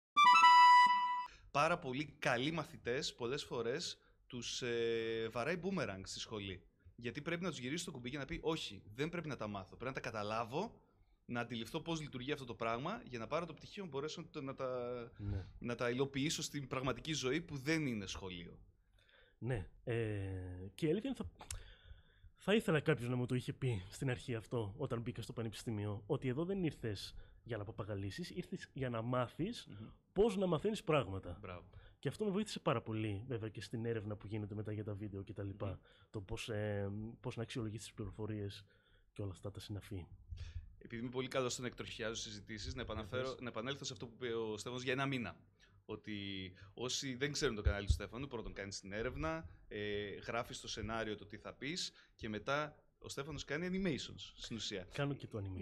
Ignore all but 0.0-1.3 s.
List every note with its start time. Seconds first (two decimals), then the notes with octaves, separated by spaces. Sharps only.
0.17 D6
0.26 B5
0.34 E6
0.43 B5